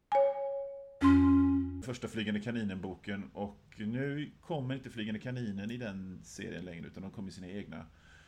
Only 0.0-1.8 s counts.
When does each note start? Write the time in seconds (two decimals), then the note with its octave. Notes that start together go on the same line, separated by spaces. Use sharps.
0.12 C#5 G#5
1.01 F2 C#4 C6